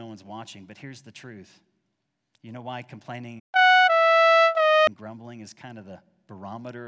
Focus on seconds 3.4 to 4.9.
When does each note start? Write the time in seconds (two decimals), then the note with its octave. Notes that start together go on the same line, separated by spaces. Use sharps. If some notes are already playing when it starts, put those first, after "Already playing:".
3.55 F#5
3.89 E5
4.57 D#5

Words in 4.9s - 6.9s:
and grumbling is kind of the barometer